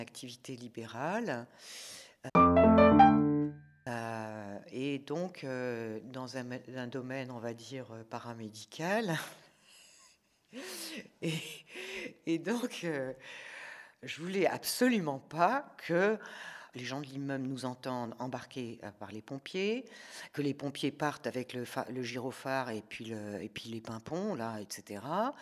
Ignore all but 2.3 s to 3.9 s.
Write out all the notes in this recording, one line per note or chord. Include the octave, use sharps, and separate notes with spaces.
F2 D6
E5
A3
D5
D3
G5